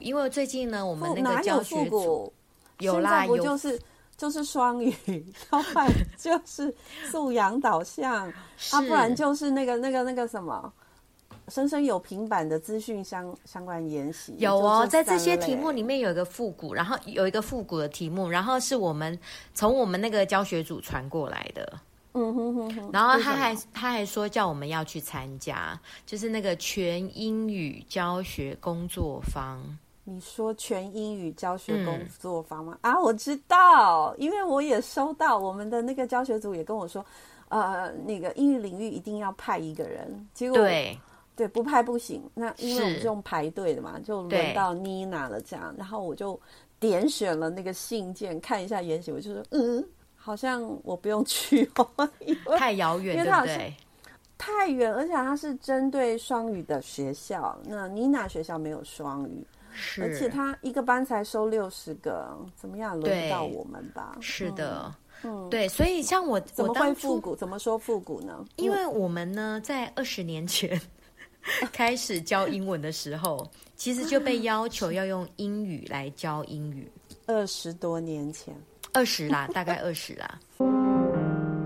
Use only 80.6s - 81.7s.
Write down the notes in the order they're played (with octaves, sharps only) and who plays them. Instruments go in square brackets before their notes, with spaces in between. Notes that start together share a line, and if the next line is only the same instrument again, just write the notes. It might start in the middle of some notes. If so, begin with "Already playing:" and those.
Already playing: [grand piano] G3 [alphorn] C4
[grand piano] G#3
G3
F3
G3
F3
D#3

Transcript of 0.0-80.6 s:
因为最近呢，我们那个教学组有，有啦，不就是。就是双语，要不然就是素养导向，啊，不然就是那个那个那个什么，生生有平板的资讯相相关研习。有哦，在这些题目里面有一个复古，然后有一个复古的题目，然后是我们从我们那个教学组传过来的。嗯哼哼哼。然后他还他还说叫我们要去参加，就是那个全英语教学工作坊。你说全英语教学工作坊吗？嗯、啊，我知道，因为我也收到我们的那个教学组也跟我说，呃，那个英语领域一定要派一个人。结果对对，不拍不行。那因为我们是用排队的嘛，就轮到妮娜了。这样，然后我就点选了那个信件，看一下原型，我就说，嗯，好像我不用去哦，太遥远，对不对？太远，而且它是针对双语的学校。那妮娜学校没有双语。是，而且他一个班才收六十个，怎么样？轮不到我们吧？是的，嗯，对，所以像我，怎么会复古？怎么说复古呢？因为我们呢，在二十年前开始教英文的时候，其实就被要求要用英语来教英语。二十多年前，二十啦， 大概二十啦，